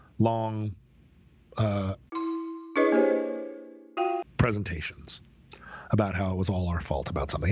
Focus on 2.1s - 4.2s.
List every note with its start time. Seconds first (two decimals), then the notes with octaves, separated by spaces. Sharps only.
2.12 E4 C6
2.76 D4 E4 G#4 B4 C#5 D#5
2.92 A#3 G4 C5 C#5
3.97 F4 F#4 F5 G5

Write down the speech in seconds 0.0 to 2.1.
long uh,